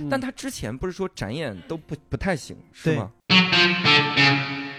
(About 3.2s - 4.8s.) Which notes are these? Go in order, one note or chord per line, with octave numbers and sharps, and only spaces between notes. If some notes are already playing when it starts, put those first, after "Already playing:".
F#3
F3
D3
C#3